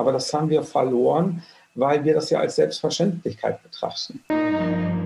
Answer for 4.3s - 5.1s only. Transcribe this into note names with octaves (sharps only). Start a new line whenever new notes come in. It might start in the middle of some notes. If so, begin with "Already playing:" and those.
Already playing: A#2 D#4
G2 F3 A#3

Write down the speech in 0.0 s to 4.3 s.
Aber das haben wir verloren, weil wir das ja als Selbstverständlichkeit betrachten.